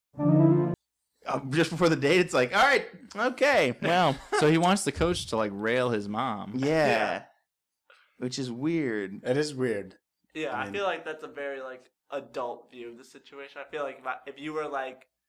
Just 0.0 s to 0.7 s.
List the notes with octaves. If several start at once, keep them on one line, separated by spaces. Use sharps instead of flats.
D3 F3 A#3 D4
D#4
E4
F4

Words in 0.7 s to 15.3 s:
Uh, just before the date, it's like, all right, okay, well, so he wants the coach to like rail his mom yeah, Yeah. which is weird. It is weird. Yeah, I I, feel like that's a very like adult view of the situation. I feel like if, I, if you were like